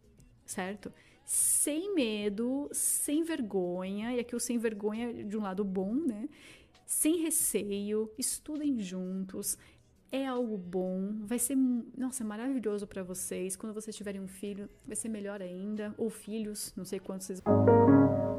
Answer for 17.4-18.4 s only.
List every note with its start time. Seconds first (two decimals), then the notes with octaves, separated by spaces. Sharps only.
17.46 G#1 G#2 F#3 G#3 G#4
17.67 A#3 A#4
17.87 C#3 C#4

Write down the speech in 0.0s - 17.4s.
Certo? Sem medo, sem vergonha, e aqui o sem vergonha de um lado bom, né? Sem receio, estudem juntos, é algo bom, vai ser, nossa, maravilhoso para vocês. Quando vocês tiverem um filho, vai ser melhor ainda, ou filhos, não sei quantos vocês